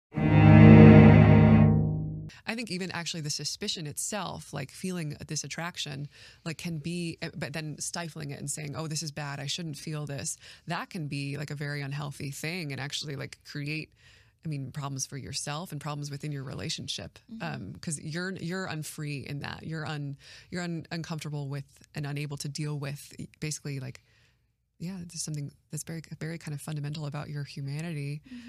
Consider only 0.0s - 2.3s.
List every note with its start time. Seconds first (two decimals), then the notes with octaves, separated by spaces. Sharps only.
0.15 G#1 D2 D#3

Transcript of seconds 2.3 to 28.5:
I think even actually the suspicion itself, like feeling this attraction, like can be, but then stifling it and saying, oh, this is bad. I shouldn't feel this. That can be like a very unhealthy thing and actually like create I mean, problems for yourself and problems within your relationship, because you're you're unfree in that. You're un you're un, uncomfortable with and unable to deal with basically like, yeah, it's something that's very very kind of fundamental about your humanity.